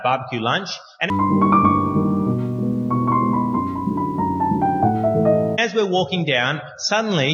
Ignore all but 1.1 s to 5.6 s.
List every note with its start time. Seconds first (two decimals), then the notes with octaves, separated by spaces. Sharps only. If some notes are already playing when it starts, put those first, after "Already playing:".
Already playing: G2 B5
1.19 C6
1.30 D#3 G3 A#3
1.41 C#6
1.52 D6
1.62 G2 C#6
1.94 D#3 G3 A#3
2.26 B2
2.58 G#3 B3
2.90 B2 C#6
3.07 C#6
3.12 C6
3.22 G#3 B3
3.33 B5
3.54 F#2 C6
3.76 B5
3.87 D3 F#3
3.97 B5
4.18 F#2 A#5
4.40 A5
4.51 D3 F#3
4.61 G5
4.83 A2 F#5
5.03 E5
5.14 E3 A3
5.25 D#5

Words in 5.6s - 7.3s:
as we're walking down, suddenly